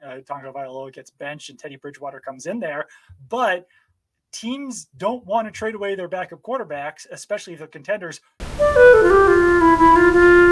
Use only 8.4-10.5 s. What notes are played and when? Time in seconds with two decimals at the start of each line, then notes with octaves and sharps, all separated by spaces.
8.59 D5
8.76 B4
8.93 A4
9.03 F4
9.10 G4
9.27 F4
9.61 E4
9.78 E4
9.96 F4
10.13 F4